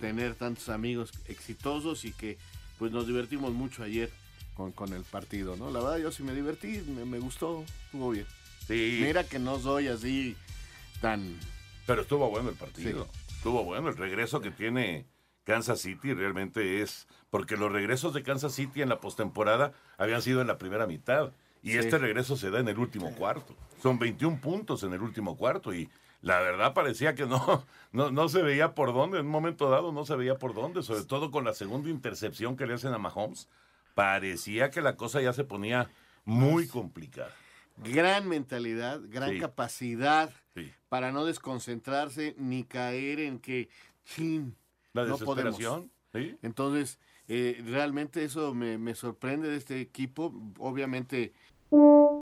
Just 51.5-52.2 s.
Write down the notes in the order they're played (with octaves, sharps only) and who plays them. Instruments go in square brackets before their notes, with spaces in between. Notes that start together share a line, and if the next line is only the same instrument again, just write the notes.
[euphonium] D4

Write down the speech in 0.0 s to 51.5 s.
Tener tantos amigos exitosos y que pues nos divertimos mucho ayer con, con el partido, ¿no? La verdad yo sí me divertí, me, me gustó, estuvo bien. Sí. Mira que no soy así tan... Pero estuvo bueno el partido. Estuvo bueno. El regreso que tiene Kansas City realmente es. Porque los regresos de Kansas City en la postemporada habían sido en la primera mitad. Y Sí. este regreso se da en el último cuarto. Son 21 puntos en el último cuarto. Y la verdad parecía que no, no, no se veía por dónde. En un momento dado no se veía por dónde. Sobre todo con la segunda intercepción que le hacen a Mahomes. Parecía que la cosa ya se ponía muy complicada. Gran mentalidad, gran Sí. capacidad Sí. para no desconcentrarse ni caer en que, chin, La no podemos. desesperación. ¿sí? Entonces, eh, realmente eso me, me sorprende de este equipo, obviamente